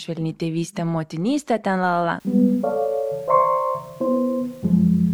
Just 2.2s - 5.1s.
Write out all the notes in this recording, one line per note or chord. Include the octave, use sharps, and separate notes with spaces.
G3 G#3 B3
A4 C#5 D5 F5
C5 D5 E5 A#5 C6 C#6
B3 E4 C5
F#2 F3 G#3